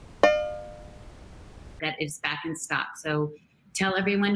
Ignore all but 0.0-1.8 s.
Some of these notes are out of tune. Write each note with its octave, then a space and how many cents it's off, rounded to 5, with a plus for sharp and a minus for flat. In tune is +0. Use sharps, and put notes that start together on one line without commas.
D5 +45 F5 +20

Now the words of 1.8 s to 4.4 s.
that it's back in stock. So, tell everyone,